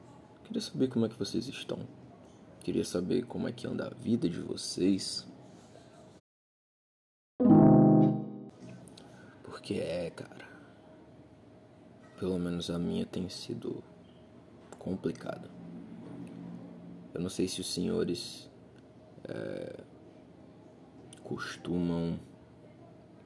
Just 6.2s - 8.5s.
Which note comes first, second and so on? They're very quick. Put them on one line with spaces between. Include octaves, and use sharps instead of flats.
B3 G#3 D#3 F4 C3